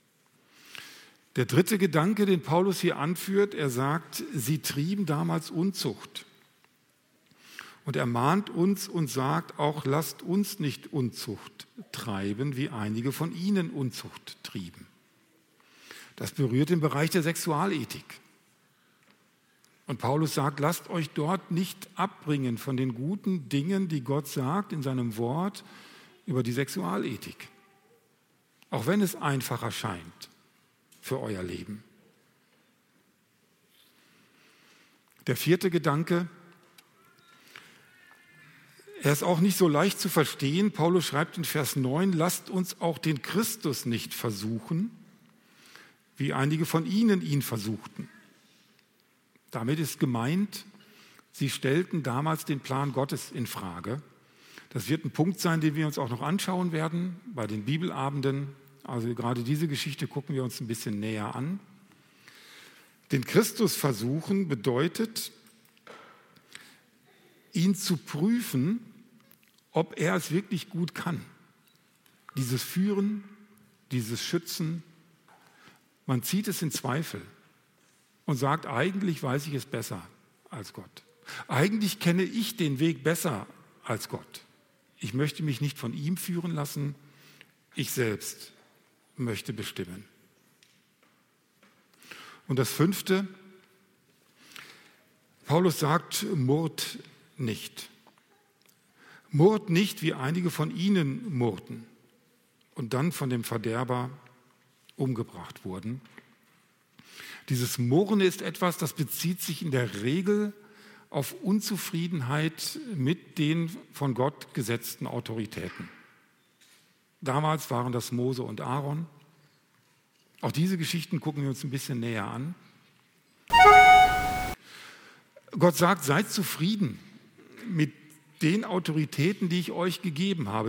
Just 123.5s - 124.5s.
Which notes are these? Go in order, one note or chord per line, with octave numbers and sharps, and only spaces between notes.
A#5
F#5
G#4
F#5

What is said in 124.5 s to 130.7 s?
Gott sagt, seid zufrieden mit den Autoritäten, die ich euch gegeben habe.